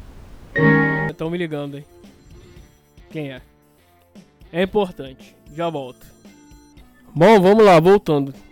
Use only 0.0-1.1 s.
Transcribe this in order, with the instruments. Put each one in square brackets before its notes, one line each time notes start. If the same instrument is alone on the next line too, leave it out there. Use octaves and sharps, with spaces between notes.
[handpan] D#3 A#4 C#5 [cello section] G3 G#3 C#4 [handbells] A#6